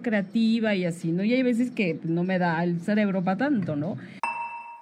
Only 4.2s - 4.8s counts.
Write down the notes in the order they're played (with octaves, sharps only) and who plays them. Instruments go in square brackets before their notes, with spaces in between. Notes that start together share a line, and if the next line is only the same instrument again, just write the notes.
[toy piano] A#5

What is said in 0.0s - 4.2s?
creativa y así, ¿no? Y hay veces que no me da el cerebro para tanto, ¿no?